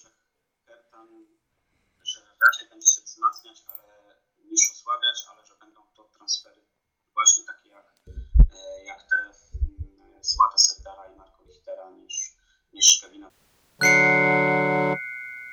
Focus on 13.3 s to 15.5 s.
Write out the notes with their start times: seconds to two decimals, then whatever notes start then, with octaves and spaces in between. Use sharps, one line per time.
13.81 D3 F#3 F#6 C7 C#7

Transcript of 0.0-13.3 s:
że Hertan, że raczej będzie się wzmacniać, ale niż osłabiać, ale że będą to transfery właśnie takie jak, e, jak te Słata Serdara i Marko Lichtera niż, niż Kevina